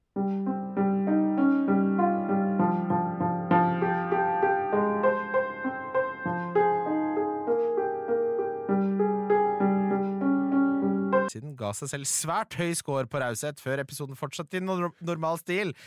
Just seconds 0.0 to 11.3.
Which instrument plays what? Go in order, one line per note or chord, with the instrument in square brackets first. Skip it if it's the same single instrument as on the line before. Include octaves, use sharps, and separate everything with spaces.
[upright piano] G3
C4
G3
D#4
C#4
G3
F4
G3
F3
F3
F3
F3
G4
G4
G4
G#3
C5
C5
C4
C5
F3
G#4
D#4
G#4
A#3
G4
A#3
G4
G3
G#4
G#4
G3
G3
C#4
C#4
G3
C5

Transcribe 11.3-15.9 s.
siden ga seg selv svært høy score på raushet før episoden fortsatte i normal stil